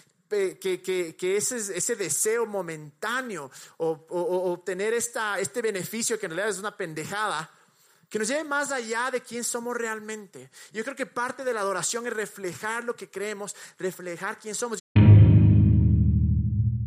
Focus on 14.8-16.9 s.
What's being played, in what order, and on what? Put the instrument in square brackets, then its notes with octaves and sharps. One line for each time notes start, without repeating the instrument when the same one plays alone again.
[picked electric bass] D#1 G#2